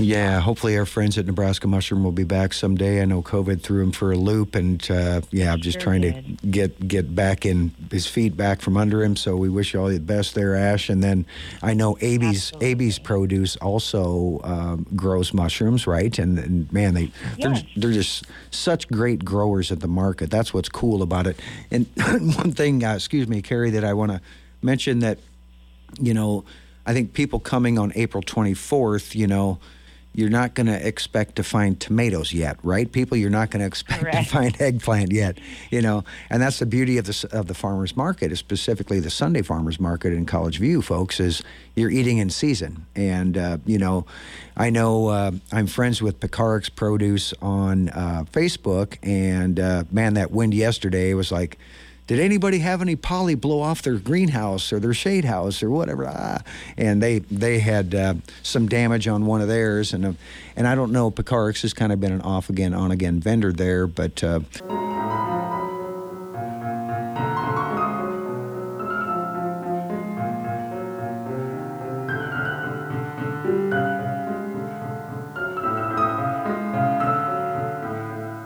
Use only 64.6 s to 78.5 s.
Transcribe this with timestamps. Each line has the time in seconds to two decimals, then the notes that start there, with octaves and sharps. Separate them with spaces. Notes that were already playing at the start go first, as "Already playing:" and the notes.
Already playing: F#3
64.69 G#3 A#5
64.91 A#5
64.97 A2
65.10 B5
65.25 F3
65.32 A#5
65.51 F#3 B5
65.79 F#3
66.07 F#3
66.34 A#2
66.61 A#2
66.88 A#2
67.16 D3 A#5
67.37 C6
67.43 D3
67.57 C#6
67.70 G#3
67.77 D#6
67.98 F#3
68.26 B2
68.52 F#3
68.79 G#3 E6
68.90 F6
69.01 E6
69.08 F3
69.34 F3
69.62 F3
69.90 G#3
70.17 A#2
70.44 A#2
70.71 F#3
70.98 A#2
71.26 C3
71.53 D#3
71.81 C3
72.08 D3 G6
72.20 F#6
72.32 D3 F6
72.45 F#6
72.63 D3
72.90 D3
73.18 D3
73.45 G3
73.71 C#3 F#6
73.99 C#3
74.27 G#3
74.54 D3
74.82 D3
75.08 D3
75.36 F#3 F6
75.57 E6
75.63 A2
75.77 E6
75.91 A2
75.97 D#6
76.18 C#3
76.46 G#3
76.73 C#3
77.00 D3 E6
77.28 F#3
77.55 D3
77.82 A2
78.09 A2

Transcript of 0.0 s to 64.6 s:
Yeah, hopefully our friends at Nebraska Mushroom will be back someday. I know COVID threw him for a loop, and uh, yeah, I'm just Sure trying did. to get get back in his feet back from under him. So we wish you all the best there, Ash. And then I know AB's Absolutely. AB's Produce also um, grows mushrooms, right? And, and man, they they're, they're just such great growers at the market. That's what's cool about it. And one thing, uh, excuse me, Carrie, that I want to mention that you know, I think people coming on April 24th, you know, you're not going to expect to find tomatoes yet, right? People, you're not going to expect to find eggplant yet, you know, and that's the beauty of the of the farmers market, specifically the Sunday farmers market in College View, folks. Is you're eating in season, and uh, you know, I know uh, I'm friends with Picarix Produce on uh, Facebook, and uh, man, that wind yesterday was like did anybody have any poly blow off their greenhouse or their shade house or whatever? Ah. And they they had uh, some damage on one of theirs, and uh, and I don't know. Picarix has kind of been an off again, on again vendor there, but uh,